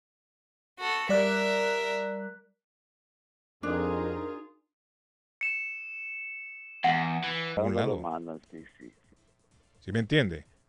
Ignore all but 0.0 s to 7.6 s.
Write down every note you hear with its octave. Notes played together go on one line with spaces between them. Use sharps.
F#4 A4
G3 A#4 D5 E5 F#6
F2 D4 D#4 F4 F#4 G#4 A#4
C#7 E7
E2 F#5
E3